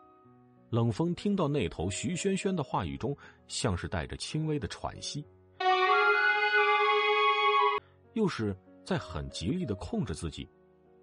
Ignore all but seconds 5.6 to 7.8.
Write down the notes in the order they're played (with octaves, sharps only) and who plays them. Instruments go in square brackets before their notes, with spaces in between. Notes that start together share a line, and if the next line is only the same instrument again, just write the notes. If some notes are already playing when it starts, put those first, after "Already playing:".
Already playing: [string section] F#4
[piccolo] D6
[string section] G#4 [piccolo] F6
[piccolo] F#6
F#6
D6
C#6
B5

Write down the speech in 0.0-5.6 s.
冷风听到那头徐萱萱的话语中，像是带着轻微的喘息，